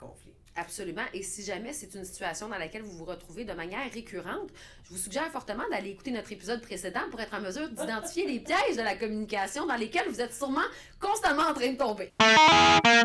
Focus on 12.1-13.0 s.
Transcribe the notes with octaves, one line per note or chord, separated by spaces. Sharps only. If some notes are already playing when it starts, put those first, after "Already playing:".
A3
D#4
E4 G#4
A#3